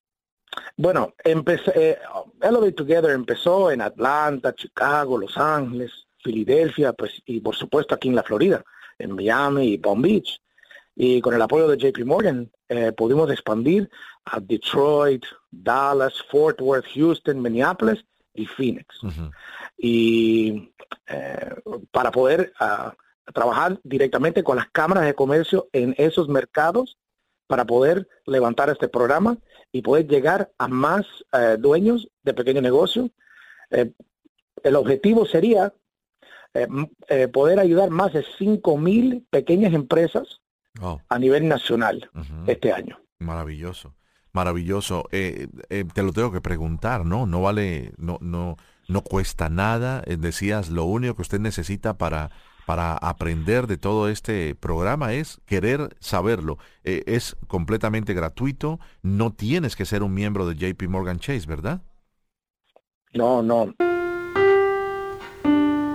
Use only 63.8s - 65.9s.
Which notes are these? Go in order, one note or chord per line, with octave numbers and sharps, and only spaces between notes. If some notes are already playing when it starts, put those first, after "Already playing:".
Already playing: F4
G4
D4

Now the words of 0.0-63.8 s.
Bueno, empecé, eh, Elevate Together empezó en Atlanta, Chicago, Los Ángeles, Filadelfia, pues, y por supuesto aquí en la Florida, en Miami y Palm Beach. Y con el apoyo de JP Morgan eh, pudimos expandir a Detroit, Dallas, Fort Worth, Houston, Minneapolis y Phoenix. Y eh, para poder ah, trabajar directamente con las cámaras de comercio en esos mercados para poder levantar este programa y poder llegar a más eh, dueños de pequeños negocios. Eh, el objetivo sería eh, poder ayudar más de 5 mil pequeñas empresas a nivel nacional este año. Maravilloso, maravilloso. te lo tengo que preguntar, ¿no? No vale, no, no, no cuesta nada. decías, lo único que usted necesita para para aprender de todo este programa es querer saberlo. Eh, es completamente gratuito, no tienes que ser un miembro de JP Morgan Chase, ¿verdad? No, no.